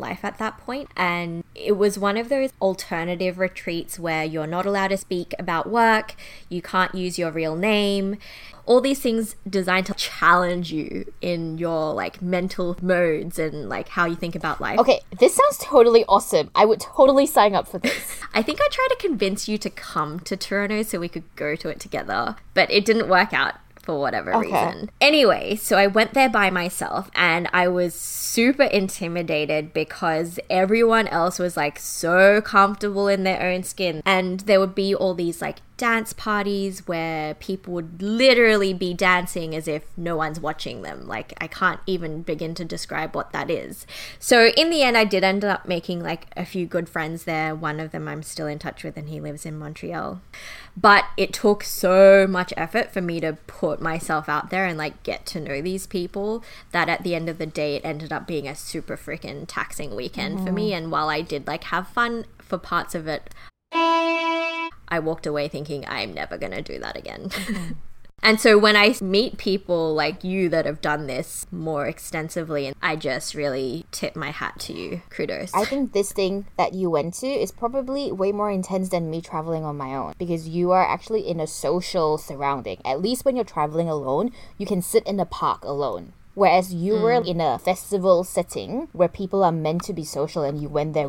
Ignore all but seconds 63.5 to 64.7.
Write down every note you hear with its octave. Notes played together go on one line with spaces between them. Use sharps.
E4
E4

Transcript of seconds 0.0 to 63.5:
life at that point and it was one of those alternative retreats where you're not allowed to speak about work you can't use your real name all these things designed to challenge you in your like mental modes and like how you think about life Okay, this sounds totally awesome. I would totally sign up for this. I think I tried to convince you to come to Toronto so we could go to it together, but it didn't work out for whatever Okay. reason. Anyway, so I went there by myself and I was super intimidated because everyone else was like so comfortable in their own skin. And there would be all these like dance parties where people would literally be dancing as if no one's watching them. Like, I can't even begin to describe what that is. So, in the end, I did end up making like a few good friends there. One of them I'm still in touch with, and he lives in Montreal. But it took so much effort for me to put myself out there and like get to know these people that at the end of the day, it ended up being a super freaking taxing weekend for me. Mm. And while I did like have fun for parts of it,